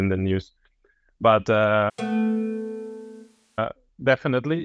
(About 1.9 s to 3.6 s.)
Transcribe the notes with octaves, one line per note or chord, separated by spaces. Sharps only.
A3 B3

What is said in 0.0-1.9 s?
in the news, but